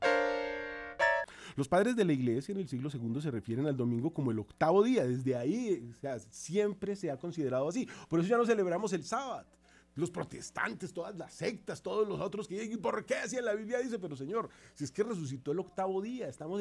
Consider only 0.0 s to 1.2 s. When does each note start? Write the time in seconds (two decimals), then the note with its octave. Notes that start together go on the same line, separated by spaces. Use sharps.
0.02 D4 A#4 C5 C#5 F5
0.99 C#5 D5 E5 A#5 G#6 A6